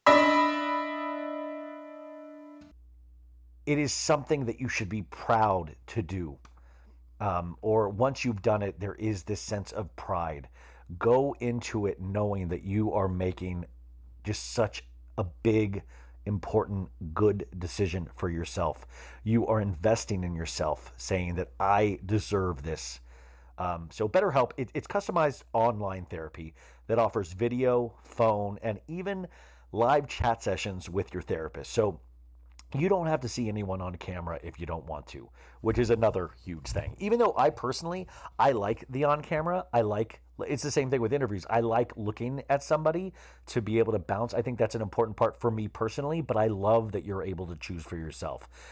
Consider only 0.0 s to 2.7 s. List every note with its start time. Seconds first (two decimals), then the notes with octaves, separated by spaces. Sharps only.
0.06 D4 D#5 E5 B5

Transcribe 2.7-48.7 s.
it is something that you should be proud to do. Um, or once you've done it, there is this sense of pride. Go into it knowing that you are making just such a big important, good decision for yourself. You are investing in yourself, saying that I deserve this. Um, so, BetterHelp, it, it's customized online therapy that offers video, phone, and even live chat sessions with your therapist. So, you don't have to see anyone on camera if you don't want to, which is another huge thing. Even though I personally, I like the on camera, I like it's the same thing with interviews. I like looking at somebody to be able to bounce. I think that's an important part for me personally, but I love that you're able to choose for yourself.